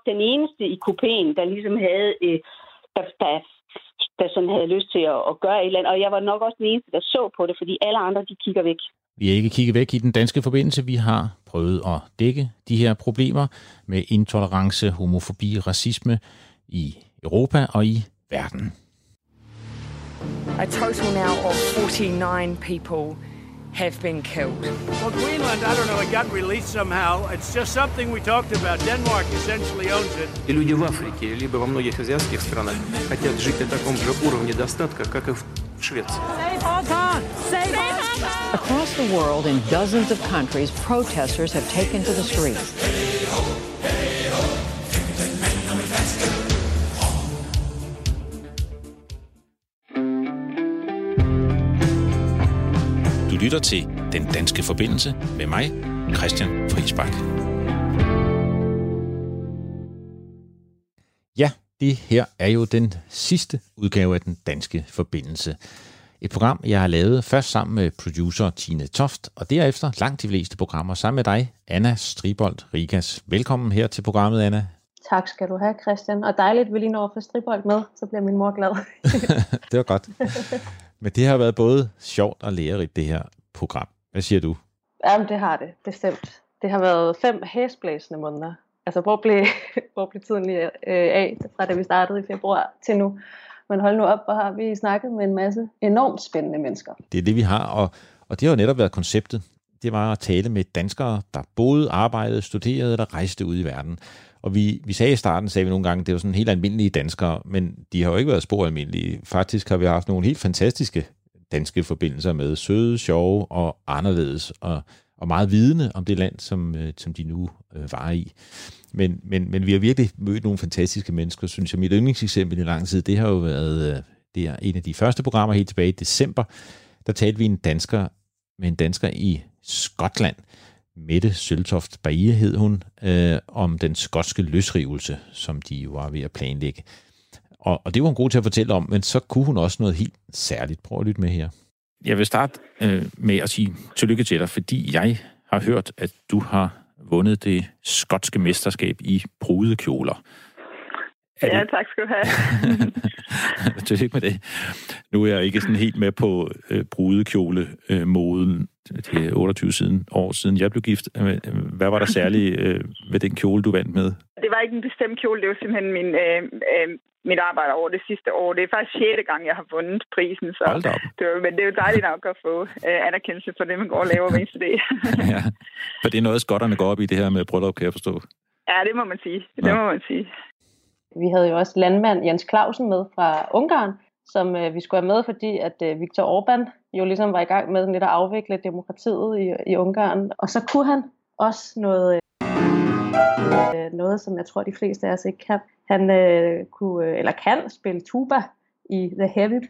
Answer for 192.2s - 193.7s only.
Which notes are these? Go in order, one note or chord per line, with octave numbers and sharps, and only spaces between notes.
B1
G#2 D3 F3 G#3
G#2 B2
E5 G5 F6
B2 D#3 G3
B4 D#5 F5 F#5 G#5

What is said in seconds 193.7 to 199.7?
øh, noget, som jeg tror, de fleste af os ikke kan. Han øh, kunne, øh, eller kan spille tuba i The Heavy